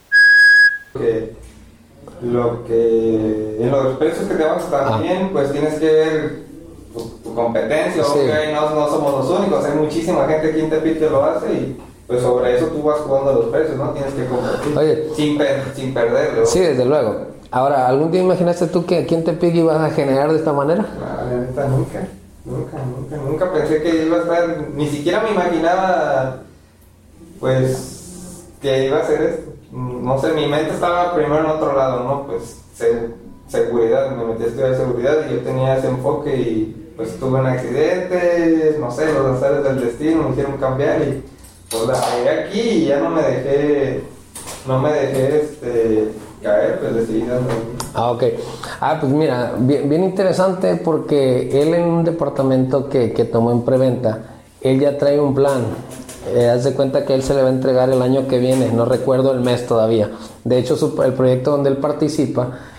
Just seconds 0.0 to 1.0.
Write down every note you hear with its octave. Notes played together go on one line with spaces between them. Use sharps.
G#6